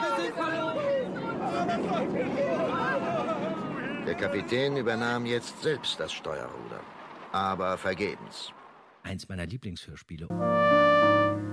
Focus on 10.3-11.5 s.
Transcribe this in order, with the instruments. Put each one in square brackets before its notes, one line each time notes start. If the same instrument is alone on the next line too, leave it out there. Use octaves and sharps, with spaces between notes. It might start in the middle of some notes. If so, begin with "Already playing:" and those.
Already playing: [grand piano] G#2 F3
[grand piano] A#3 [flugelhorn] D5
[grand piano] D4
G#2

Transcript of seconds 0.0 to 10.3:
Wir sind verloren! Der Kapitän übernahm jetzt selbst das Steuerruder. Aber vergebens. eins meiner Lieblingshörspiele.